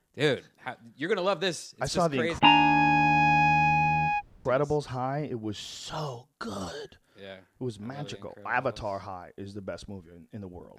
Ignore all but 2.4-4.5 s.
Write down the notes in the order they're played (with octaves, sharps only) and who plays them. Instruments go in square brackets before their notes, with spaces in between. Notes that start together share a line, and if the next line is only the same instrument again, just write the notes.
[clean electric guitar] D#2 D4 A#5 [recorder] G#5